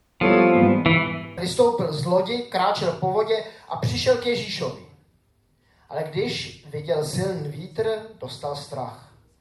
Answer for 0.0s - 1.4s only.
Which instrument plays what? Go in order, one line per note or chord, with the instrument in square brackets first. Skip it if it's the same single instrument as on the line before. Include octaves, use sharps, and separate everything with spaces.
[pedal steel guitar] F3 [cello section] G3 B3 E4 A4 C#5
[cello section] G#2 E3 G3 B3
[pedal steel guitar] E3